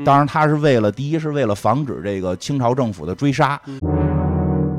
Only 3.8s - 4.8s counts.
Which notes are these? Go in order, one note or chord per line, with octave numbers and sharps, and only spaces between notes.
E2 D3 D#3 F#3